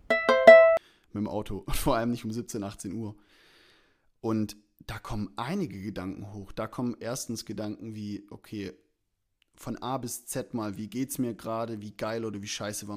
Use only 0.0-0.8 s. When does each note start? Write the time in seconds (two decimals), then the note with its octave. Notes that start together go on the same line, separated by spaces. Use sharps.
0.10 E5
0.29 C5
0.47 E5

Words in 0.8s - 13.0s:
mit dem Auto, vor allem nicht um 17, 18 Uhr. Und da kommen einige Gedanken hoch. Da kommen erstens Gedanken wie, okay, von A bis Z mal, wie geht's mir gerade, wie geil oder wie scheiße war